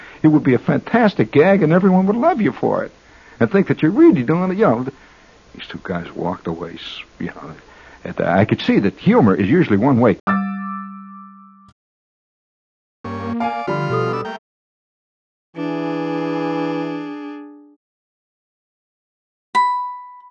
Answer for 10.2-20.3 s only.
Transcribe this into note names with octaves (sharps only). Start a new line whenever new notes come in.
G3 D6 E6 A6
G2 A#3 C#4
D5 F5 G#5
D3 F3 G3 F4 B5
B2 G4 A4 D#6
B3 D4 E6
A3 A#3 G5
E3 D4 G#4
B5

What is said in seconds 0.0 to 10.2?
It would be a fantastic gag, and everyone would love you for it, and think that you're really doing it. You know, these two guys walked away. You know, and uh, I could see that humor is usually one way.